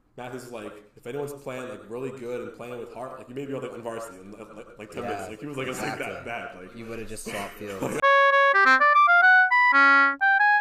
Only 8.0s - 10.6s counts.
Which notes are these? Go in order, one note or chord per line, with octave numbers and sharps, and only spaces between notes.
C#5
C#5
G4
C4
D5
D6
F5
F#5
B5
C#4
G5
G#5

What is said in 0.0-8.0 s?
Matthews was like, if anyone's playing like really good and playing with heart, like you may be on like on varsity in like, like, ten minutes. Like he was like, it's like that bad. Like you would have just sought field.